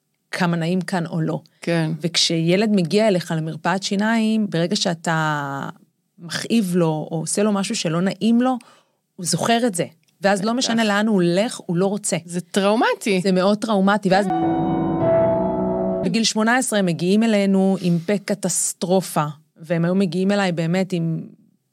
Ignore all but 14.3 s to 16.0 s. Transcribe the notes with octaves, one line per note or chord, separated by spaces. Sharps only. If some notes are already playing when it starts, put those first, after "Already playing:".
Already playing: E3 F#5
G#1
F#2
F#2
B2 E5
B1
B1
F#3
F#3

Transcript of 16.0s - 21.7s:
בגיל 18 הם מגיעים אלינו עם פה קטסטרופה, והם היו מגיעים אליי באמת עם